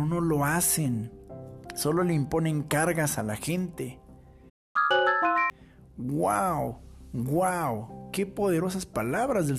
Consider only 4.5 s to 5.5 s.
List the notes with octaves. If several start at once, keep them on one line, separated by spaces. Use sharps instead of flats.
D6 D#6 F6 G#6
F#4 C5 C#5 G#5 F#6 F#7
A5 E6 G#6 A6
E4 F5 C6 E6 F#6 D#7
C6 A#6 D7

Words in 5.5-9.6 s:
¡Wow! ¡Wow! ¡Qué poderosas palabras del